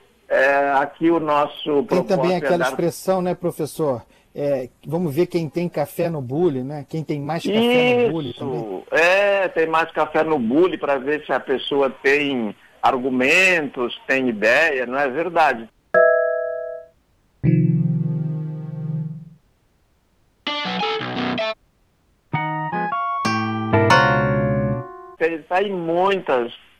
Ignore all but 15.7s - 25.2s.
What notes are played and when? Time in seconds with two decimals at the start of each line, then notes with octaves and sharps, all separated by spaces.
15.94 B4 D#5 E5 E6 G#6
17.44 C3 D#3 F3
20.47 D4 D5
20.65 F#3 B4
20.80 A4 G#5
21.00 B1
21.16 F#2 B2
21.39 E5 A5
22.33 D#3 D#4 F#5 A#5
22.72 F3 G#3 B3 G#5
22.92 F5 C#6
23.25 A2 G4
23.73 G#2 B2 D4 E4 A4 A#4 A5
23.90 C#2 F4 F#4 C5 C#5 F#5 A#5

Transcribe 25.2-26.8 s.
Está em muitas,